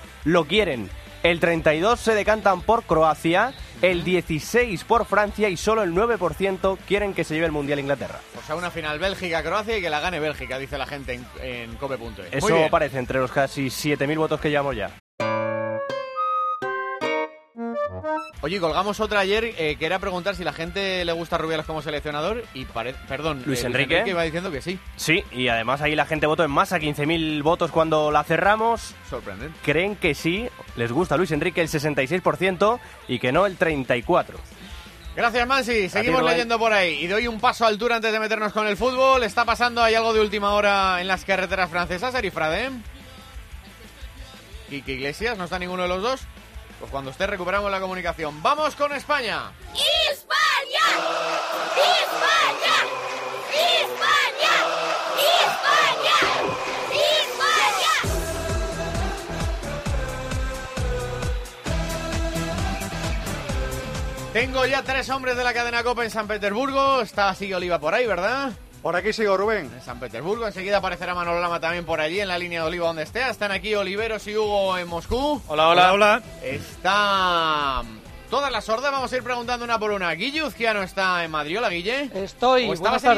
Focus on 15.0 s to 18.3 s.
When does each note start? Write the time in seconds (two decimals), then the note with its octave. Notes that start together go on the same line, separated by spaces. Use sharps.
15.20 A2 C#5 D5
15.89 C5
16.16 D#6
16.62 G4 C5
17.01 D#4 A#4 C#5 A#5
17.57 A#3
17.74 D5
17.87 F#2
18.04 D#4
18.17 E6